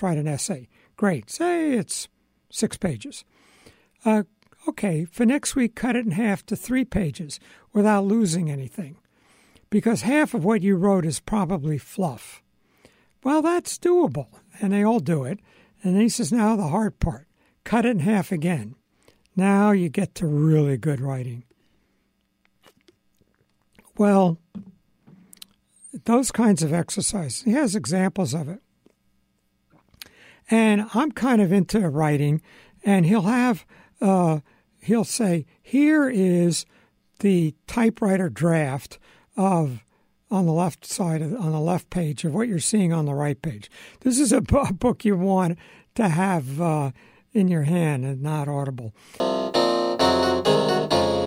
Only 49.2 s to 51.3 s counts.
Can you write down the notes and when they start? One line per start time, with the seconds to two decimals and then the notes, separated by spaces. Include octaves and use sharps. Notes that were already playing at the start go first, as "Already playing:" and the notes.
Already playing: C2 C3 F3
49.54 A#2 F3 C4 D#4
50.00 F2 C3 F#3 C4 D#4 F#4
50.23 F#4
50.45 C2 C3 D#3 G#3 G#4
50.69 F#4
50.91 F2 C#3 G#3 D#4 F4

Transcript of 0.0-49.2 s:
write an essay. Great, say it's six pages. Uh, okay, for next week, cut it in half to three pages without losing anything because half of what you wrote is probably fluff. Well, that's doable, and they all do it. And he says, now the hard part cut it in half again. Now you get to really good writing. Well, those kinds of exercises, he has examples of it. And I'm kind of into writing, and he'll have, uh, he'll say, here is the typewriter draft of on the left side of, on the left page of what you're seeing on the right page. This is a book you want to have uh, in your hand and not audible.